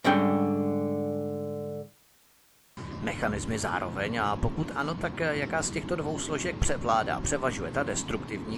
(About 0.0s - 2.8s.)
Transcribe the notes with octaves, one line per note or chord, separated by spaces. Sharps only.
G#2 D3 G3 C#4 G5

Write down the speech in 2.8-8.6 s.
mechanismy zároveň a pokud ano, tak jaká z těchto dvou složek převládá, převažuje ta destruktivní,